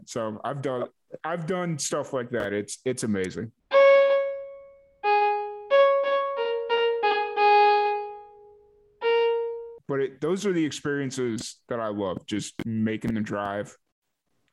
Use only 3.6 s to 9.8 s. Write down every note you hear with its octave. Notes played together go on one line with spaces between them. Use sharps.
C#5
G#4
C#5
C#5
A#4
A#4
G#4
G#4
A#4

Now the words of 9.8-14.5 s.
But it, those are the experiences that I love. Just making the drive.